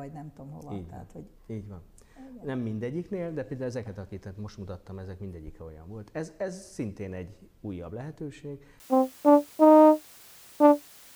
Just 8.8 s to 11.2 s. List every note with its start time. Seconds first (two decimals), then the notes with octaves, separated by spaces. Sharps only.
8.91 C4
9.26 D4
9.60 D#4
10.60 D4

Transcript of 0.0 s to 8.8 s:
vagy nem tudom hova. Így Tehát, hogy... Így van. Nem mindegyiknél, de például ezeket, akiket most mutattam, ezek mindegyik olyan volt. Ez, ez szintén egy újabb lehetőség.